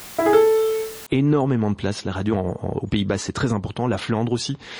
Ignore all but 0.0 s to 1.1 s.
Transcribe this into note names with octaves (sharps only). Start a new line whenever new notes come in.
E4
G#4
A4